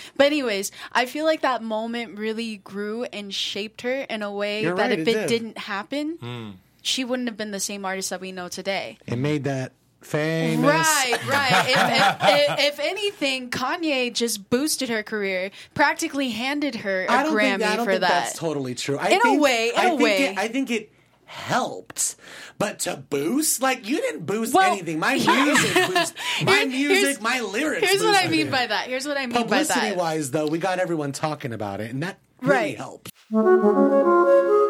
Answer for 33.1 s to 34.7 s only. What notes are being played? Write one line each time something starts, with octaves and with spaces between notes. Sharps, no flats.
A3
F#4
G#3
C#4
C#5
F4
C#5
G#4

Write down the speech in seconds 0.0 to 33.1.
But anyways, I feel like that moment really grew and shaped her in a way You're that right, if it it, did. didn't happen, hmm. she wouldn't have been the same artist that we know today. It made that famous. Right, right. if, if, if, if anything, Kanye just boosted her career, practically handed her a Grammy think, I don't for think that. that's totally true. I In a way, in I a think way. It, I think it helped, but to boost, like you didn't boost Well, anything. My music boost. My music, my lyrics. Here's what I mean by that. Here's what I mean by that. Publicity wise, though, we got everyone talking about it, and that really right. helps.